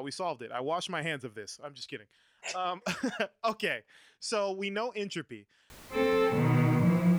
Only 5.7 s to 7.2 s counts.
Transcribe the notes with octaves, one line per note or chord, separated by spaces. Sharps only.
C4 A4
B2 D#3
E3 F3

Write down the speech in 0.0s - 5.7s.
We solved it. I washed my hands of this. I'm just kidding. Um okay. So we know entropy